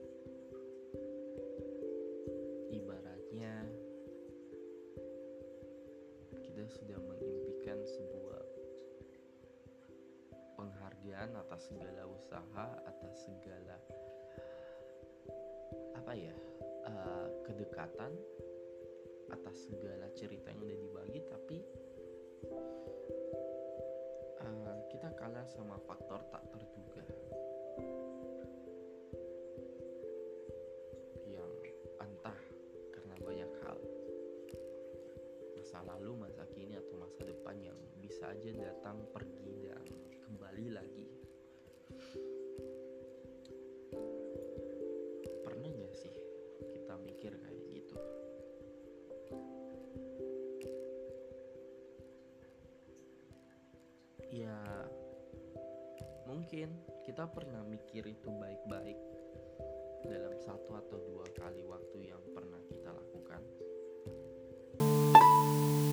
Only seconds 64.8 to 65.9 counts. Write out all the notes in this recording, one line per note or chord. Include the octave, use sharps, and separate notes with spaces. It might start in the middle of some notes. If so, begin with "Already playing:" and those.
Already playing: D3 A3
A5
B5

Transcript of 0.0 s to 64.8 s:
Ibaratnya Kita sudah mengimpikan sebuah penghargaan atas segala usaha atas segala apa ya uh, kedekatan atas segala cerita yang tapi uh, kita kalah sama faktor tak terduga yang entah karena banyak hal masa lalu, masa kini atau masa depan yang bisa aja datang, pergi dan kembali lagi. Pernah gak sih kita mikir kayak gitu? Mungkin kita pernah mikir itu baik-baik dalam satu atau dua kali waktu yang pernah kita lakukan.